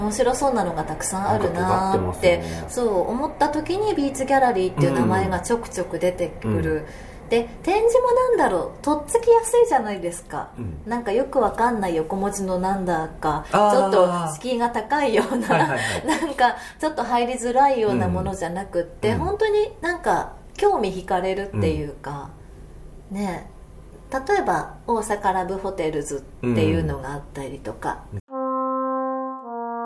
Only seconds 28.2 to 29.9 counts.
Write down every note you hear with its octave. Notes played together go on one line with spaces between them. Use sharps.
C4
A#3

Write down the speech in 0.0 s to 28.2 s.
面白そうなのがたくさんあるなーっなんか尖ってね。そう思った時にビーツギャラリーっていう名前がちょくちょく出てくる、で展示もなんだろう？とっつきやすいじゃないですか、うん。なんかよくわかんない横文字のなんだかちょっと敷居が高いような、はいはいはい。なんかちょっと入りづらいようなものじゃなくって、うん。本当になんか興味惹かれるっていうか、ね。例えば大阪ラブホテルズっていうのがあったりとか、うん。